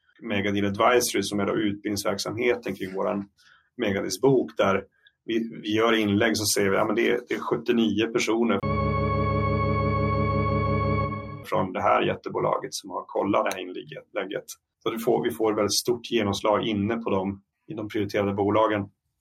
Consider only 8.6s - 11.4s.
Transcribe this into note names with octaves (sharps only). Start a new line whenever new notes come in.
D2 G#2 C#5 C#6